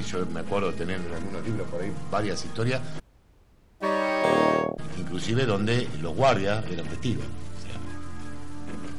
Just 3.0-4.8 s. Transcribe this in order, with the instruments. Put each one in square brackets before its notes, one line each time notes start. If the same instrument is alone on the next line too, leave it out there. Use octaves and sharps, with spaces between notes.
[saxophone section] G3 [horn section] D#4 C#5
[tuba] D#1 [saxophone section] A#3 G4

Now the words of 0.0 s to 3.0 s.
Eh, yo me acuerdo de tener en algunos libros por ahí varias historias,